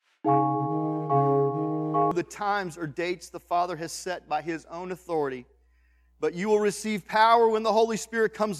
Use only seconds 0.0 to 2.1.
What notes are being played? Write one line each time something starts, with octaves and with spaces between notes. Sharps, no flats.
C#3 D#4 G#4 F5 G#5 C#6
C#3
D#3
C#3 D#4 G#4 F5 G#5 C#6
D#3
D#4 G#4 F5 G#5 C#6